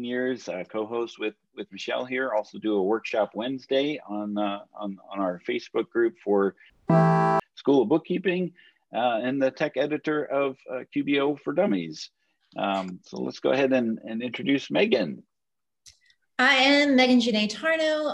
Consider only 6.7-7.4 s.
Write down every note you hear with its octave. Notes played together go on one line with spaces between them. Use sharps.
E3 A3 E4 G4